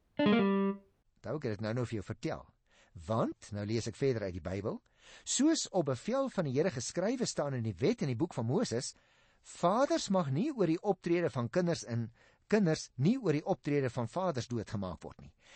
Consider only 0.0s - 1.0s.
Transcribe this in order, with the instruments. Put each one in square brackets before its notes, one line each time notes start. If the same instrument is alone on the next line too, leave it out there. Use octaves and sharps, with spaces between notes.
[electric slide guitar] D4
G#3
A#3
G3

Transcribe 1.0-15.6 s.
Onthou ek het dit nou nou vir jou vertel. Want nou lees ek verder uit die Bybel, soos op bevel van die Here geskrywe staan in die wet in die boek van Moses, vaders mag nie oor die optrede van kinders in kinders nie oor die optrede van vaders doodgemaak word nie.